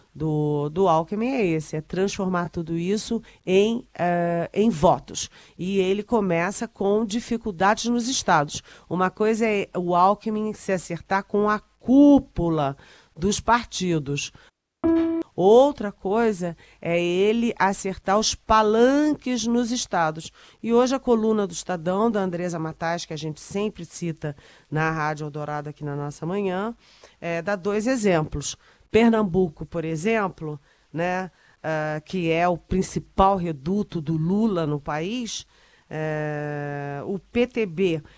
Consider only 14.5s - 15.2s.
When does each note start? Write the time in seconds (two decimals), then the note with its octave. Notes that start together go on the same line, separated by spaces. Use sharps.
14.84 E4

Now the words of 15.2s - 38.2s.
Outra coisa é ele acertar os palanques nos estados. E hoje a coluna do Estadão, da Andresa Matais, que a gente sempre cita na Rádio Eldorado aqui na nossa manhã, é, dá dois exemplos. Pernambuco, por exemplo, né, uh, que é o principal reduto do Lula no país, uh, o PTB,